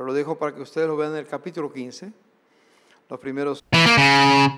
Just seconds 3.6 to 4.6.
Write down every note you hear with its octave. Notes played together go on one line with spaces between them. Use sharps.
E3
A#3
C#3